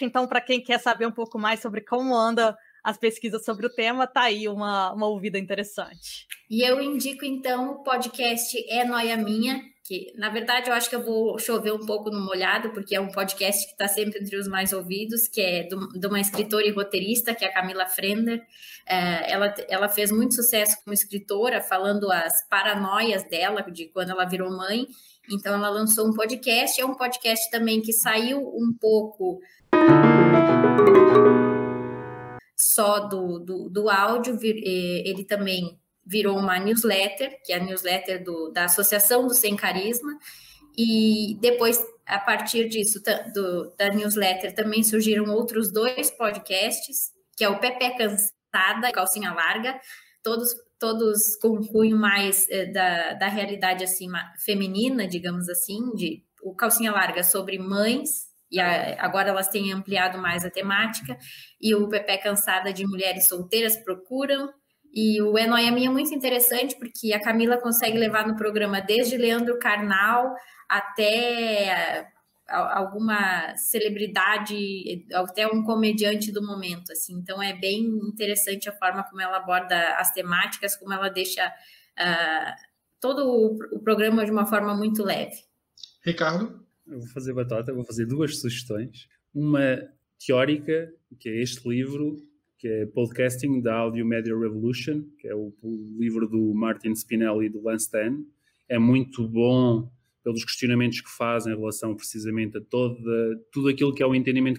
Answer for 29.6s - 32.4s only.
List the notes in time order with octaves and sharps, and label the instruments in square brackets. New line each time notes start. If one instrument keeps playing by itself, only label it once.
[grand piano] D#4 [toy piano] F4
[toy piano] E4
[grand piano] D3 [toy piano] F4
[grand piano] A#3
F3
E4
B2
B3
[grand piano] G#3 [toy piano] G#4
[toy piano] G4
[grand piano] D#4 [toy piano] F#4
[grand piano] B2
[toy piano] G#4
[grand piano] B3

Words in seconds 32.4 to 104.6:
só do, do, do áudio, ele também virou uma newsletter, que é a newsletter do, da Associação do Sem Carisma, e depois a partir disso, do, da newsletter, também surgiram outros dois podcasts, que é o Pepe Cansada e Calcinha Larga, todos, todos com cunho mais eh, da, da realidade assim, feminina, digamos assim, de o Calcinha Larga sobre mães, e a, agora elas têm ampliado mais a temática, e o Pepe Cansada de Mulheres Solteiras Procuram, e o É Noia Minha é muito interessante porque a Camila consegue levar no programa desde Leandro Carnal até alguma celebridade, até um comediante do momento, assim. Então é bem interessante a forma como ela aborda as temáticas, como ela deixa uh, todo o, o, programa de uma forma muito leve. Ricardo? Eu vou fazer batata, vou fazer duas sugestões. Uma teórica, que é este livro, que é Podcasting da Audio Media Revolution, que é o, o livro do Martin Spinelli e do Lance Tan. É muito bom pelos questionamentos que fazem em relação precisamente a toda, tudo aquilo que é o entendimento